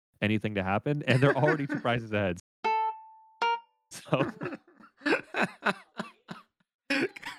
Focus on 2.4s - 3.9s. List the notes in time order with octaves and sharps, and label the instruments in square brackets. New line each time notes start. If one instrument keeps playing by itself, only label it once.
[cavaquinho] A4
A#4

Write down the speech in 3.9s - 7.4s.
So.